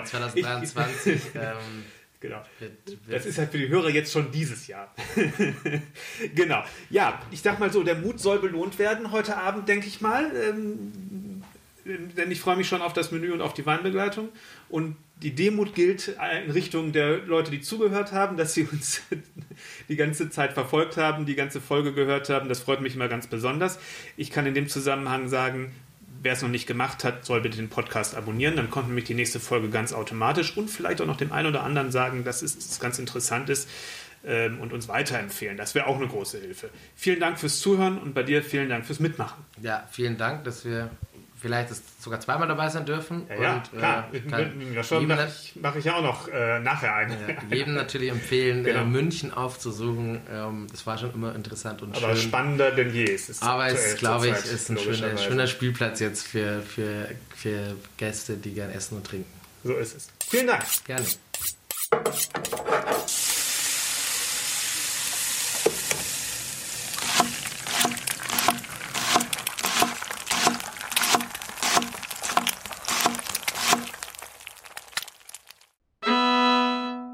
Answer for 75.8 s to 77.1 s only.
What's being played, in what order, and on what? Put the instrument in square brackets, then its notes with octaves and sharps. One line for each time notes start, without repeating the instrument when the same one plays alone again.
[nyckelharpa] B3 E5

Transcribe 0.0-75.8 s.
2023. ähm, Genau. Das ist halt für die Hörer jetzt schon dieses Jahr. genau. Ja, ich sag mal so, der Mut soll belohnt werden heute Abend, denke ich mal. Ähm, denn ich freue mich schon auf das Menü und auf die Weinbegleitung. Und die Demut gilt in Richtung der Leute, die zugehört haben, dass sie uns die ganze Zeit verfolgt haben, die ganze Folge gehört haben. Das freut mich immer ganz besonders. Ich kann in dem Zusammenhang sagen, wer es noch nicht gemacht hat, soll bitte den Podcast abonnieren. Dann kommt nämlich die nächste Folge ganz automatisch und vielleicht auch noch dem einen oder anderen sagen, dass es ganz interessant ist ähm, und uns weiterempfehlen. Das wäre auch eine große Hilfe. Vielen Dank fürs Zuhören und bei dir vielen Dank fürs Mitmachen. Ja, vielen Dank, dass wir vielleicht sogar zweimal dabei sein dürfen. Ja, ja und, klar. Äh, ja, schon mache ich, mach ich auch noch äh, nachher einen. Ja, jedem natürlich empfehlen, äh, genau. äh, München aufzusuchen. Ähm, das war schon immer interessant und Aber schön. spannender denn je. Es ist Aber es, glaube ich, ist ein schöner, schöner, Spielplatz jetzt für, für, für Gäste, die gern essen und trinken. So ist es. Vielen Dank. Gerne.